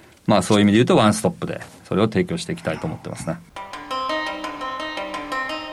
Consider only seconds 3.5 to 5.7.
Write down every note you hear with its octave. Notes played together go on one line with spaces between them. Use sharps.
G3
D3
C4
D#4
G3
D3
C4
D#4
G3
D3
C4
D#4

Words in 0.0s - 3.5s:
まあそういう意味で言うとワンストップで、それを提供していきたいと思ってますね。